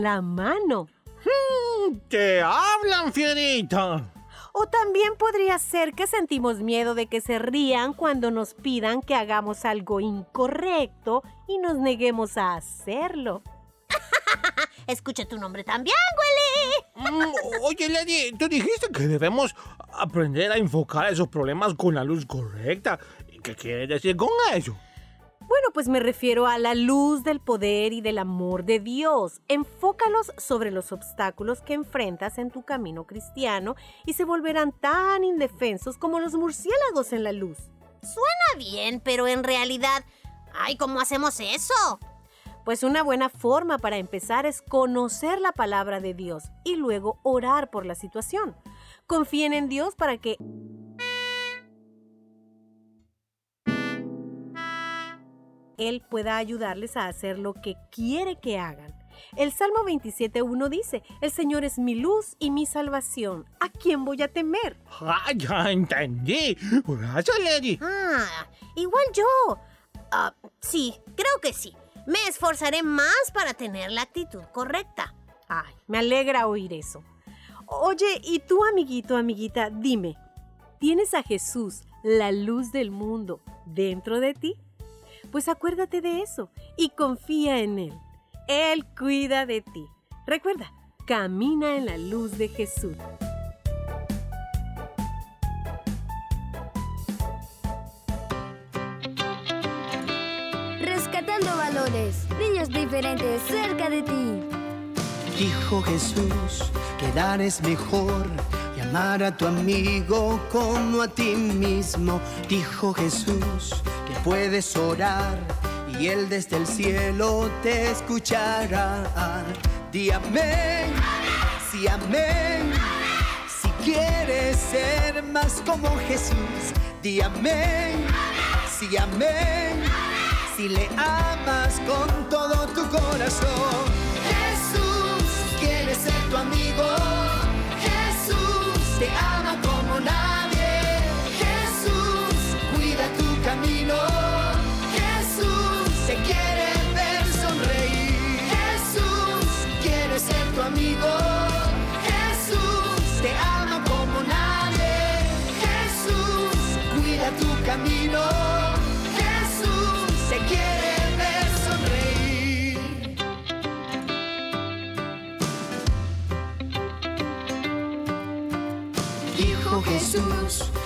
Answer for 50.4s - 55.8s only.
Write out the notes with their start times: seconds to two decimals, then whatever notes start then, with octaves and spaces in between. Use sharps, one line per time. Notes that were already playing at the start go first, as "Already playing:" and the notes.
Already playing: A2 G#3 D4 F4
50.99 B4
53.67 C3 E3 G#3 B3 D4
54.56 E4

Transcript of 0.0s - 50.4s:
la mano. ¡Te hablan, fierita! O también podría ser que sentimos miedo de que se rían cuando nos pidan que hagamos algo incorrecto y nos neguemos a hacerlo. Escucha tu nombre también, Willy. Mm, oye, Lady, tú dijiste que debemos aprender a enfocar esos problemas con la luz correcta. ¿Y ¿Qué quieres decir con eso? Bueno, pues me refiero a la luz del poder y del amor de Dios. Enfócalos sobre los obstáculos que enfrentas en tu camino cristiano y se volverán tan indefensos como los murciélagos en la luz. Suena bien, pero en realidad... Ay, ¿cómo hacemos eso? Pues una buena forma para empezar es conocer la palabra de Dios y luego orar por la situación. Confíen en Dios para que